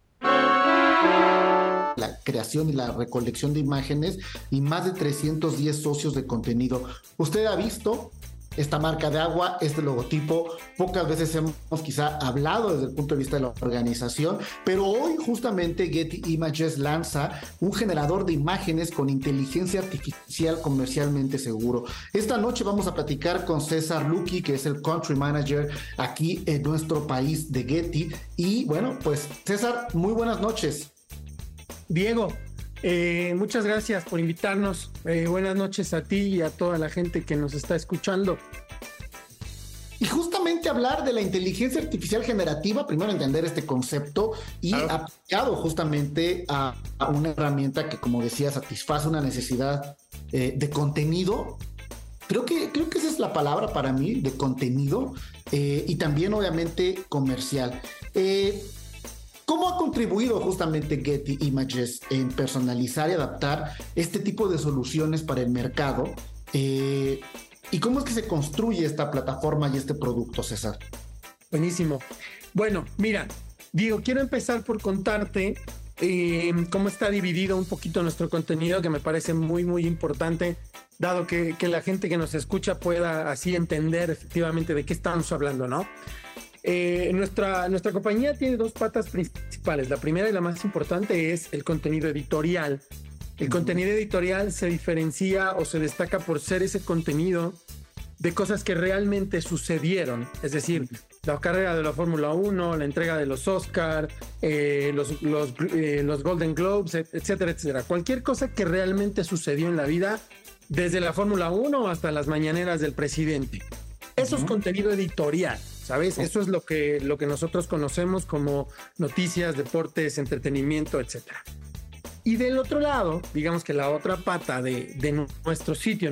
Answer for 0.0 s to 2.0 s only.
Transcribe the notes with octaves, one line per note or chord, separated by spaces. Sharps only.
D2 C4 C#5 F#5 C#6 E6
C#4 E4 F4
F#3 D4 A4